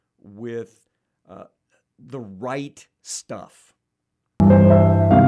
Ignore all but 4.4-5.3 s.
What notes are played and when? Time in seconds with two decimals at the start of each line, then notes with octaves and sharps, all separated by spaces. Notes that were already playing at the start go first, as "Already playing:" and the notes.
Already playing: G2 E3 G3
4.50 C5
4.70 E5
5.10 C3 D#3 F5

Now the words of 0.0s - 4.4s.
with uh, the right stuff,